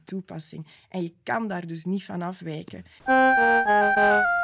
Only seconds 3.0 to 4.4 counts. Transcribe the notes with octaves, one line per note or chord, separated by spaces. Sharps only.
C4 G5
A#3
G#3 G#5
G5
G#3 G5
F#5
F5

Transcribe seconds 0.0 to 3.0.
toepassing. En je kan daar dus niet van afwijken